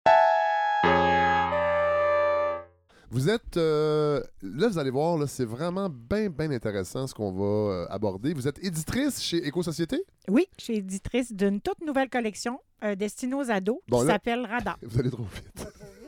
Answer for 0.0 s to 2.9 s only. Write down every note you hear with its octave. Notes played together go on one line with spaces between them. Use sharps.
E5 F#5 G#5 A5
F2 G#4 C#5
D5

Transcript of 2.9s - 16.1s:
Vous êtes... euh, là, vous allez voir, là, c'est vraiment bien, bien intéressant ce qu'on va euh, aborder. Vous êtes éditrice chez Éco-Société? Oui, je suis éditrice d'une toute nouvelle collection euh, destinée aux ados Bon, qui s'appelle Radar. Vous allez trop vite.